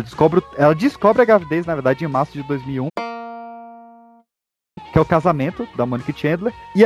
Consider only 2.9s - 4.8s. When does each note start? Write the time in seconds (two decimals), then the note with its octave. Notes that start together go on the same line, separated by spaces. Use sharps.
2.97 A#3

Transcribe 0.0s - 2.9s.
descobre, ela descobre a gravidez, na verdade, em março de 2001,